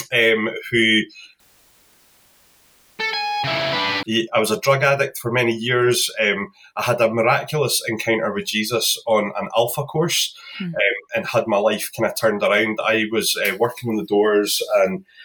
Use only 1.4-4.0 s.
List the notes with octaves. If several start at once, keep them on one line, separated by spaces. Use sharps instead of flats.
A4
G#5
C#3 E4
D4 B4